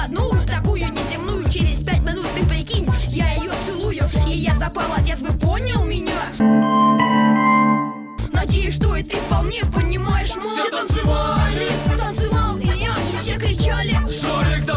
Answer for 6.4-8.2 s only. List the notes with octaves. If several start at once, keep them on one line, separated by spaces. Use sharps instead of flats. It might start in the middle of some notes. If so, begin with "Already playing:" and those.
Already playing: D3 A3 C4
C6
D3 A3 C4 B5
C6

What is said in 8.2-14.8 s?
Надеюсь, что и ты вполне понимаешь